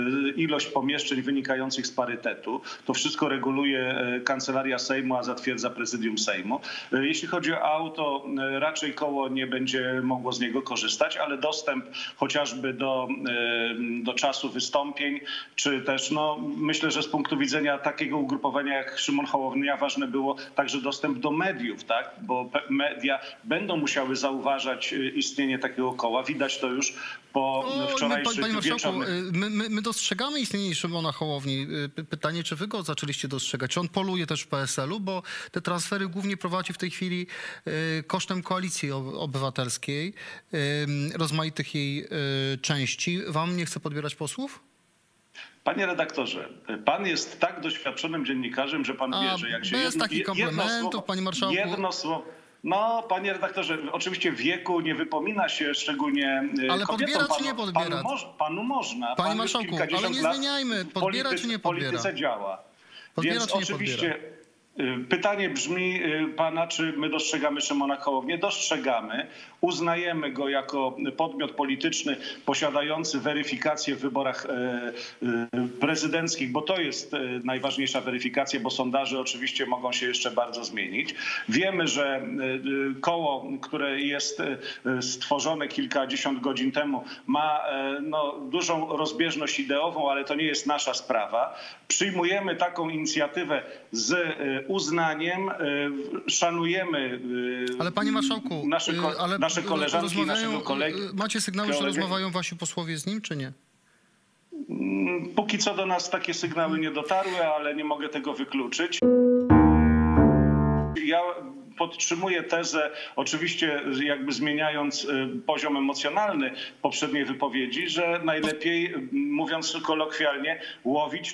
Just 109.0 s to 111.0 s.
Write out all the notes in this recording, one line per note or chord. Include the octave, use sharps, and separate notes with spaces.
B3
D#2
D2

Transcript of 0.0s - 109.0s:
ilość pomieszczeń wynikających z parytetu. To wszystko reguluje Kancelaria Sejmu, a zatwierdza Prezydium Sejmu. Jeśli chodzi o auto, raczej koło nie będzie mogło z niego korzystać, ale dostęp chociażby do, do czasu wystąpień, czy też, no, myślę, że z punktu widzenia takiego ugrupowania jak Szymon Hołownia ważne było także dostęp do mediów, tak? bo media będą musiały zauważać y, istnienie takiego koła. Widać to już po wczorajszych Panie Marszałku, y, my, my, my, dostrzegamy istnienie Szymona Hołowni. Y, pytanie, czy wy go zaczęliście dostrzegać? Czy on poluje też w PSL-u? Bo te transfery głównie prowadzi w tej chwili kosztem koalicji obywatelskiej, rozmaitych jej części. Wam nie chce podbierać posłów? Panie redaktorze, pan jest tak doświadczonym dziennikarzem, że pan A, wie, że jak się... Jedno, takich komplementów, słowo, panie marszałku. Jedno słowo, no, panie redaktorze, oczywiście wieku nie wypomina się szczególnie y, Ale kobietom. podbiera czy nie podbiera? Panu, moż, panu można. Panie pan marszałku, ale nie zmieniajmy. Podbiera czy nie podbiera? W polityce działa. Podbiera Więc czy nie oczywiście... Podbiera? Y, pytanie brzmi y, pana, czy my dostrzegamy Szymona Hołownię? Dostrzegamy. Uznajemy go jako podmiot polityczny posiadający weryfikację w wyborach e, prezydenckich, bo to jest najważniejsza weryfikacja, bo sondaże oczywiście mogą się jeszcze bardzo zmienić. Wiemy, że koło, które jest stworzone kilkadziesiąt godzin temu, ma no, dużą rozbieżność ideową, ale to nie jest nasza sprawa. Przyjmujemy taką inicjatywę z uznaniem, szanujemy. Ale panie marszałku, nasze, ale nasze koleżanki naszego kolegi. Macie sygnały, że rozmawiają wasi posłowie z nim, czy nie? Mm, póki co do nas takie sygnały nie dotarły, ale nie mogę tego wykluczyć.